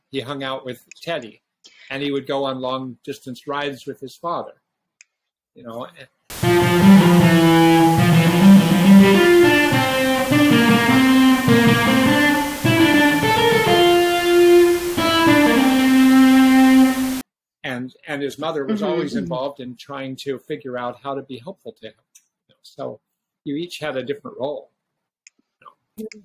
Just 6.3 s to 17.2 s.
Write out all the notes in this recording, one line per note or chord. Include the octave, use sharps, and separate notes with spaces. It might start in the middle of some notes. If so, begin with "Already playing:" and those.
F3
F3
G3
E3
F3
E3
F3
E3
F3
G3
E3
F3
G3
G3
F4
D4
C4
D4
A#3
A#3
C4
A#3
A#3
C4
D4
E4
D4
D4
A4
A#4
A4
F4
E4
D4
A#3
C4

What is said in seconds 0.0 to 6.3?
He hung out with Teddy, and he would go on long distance rides with his father. You know,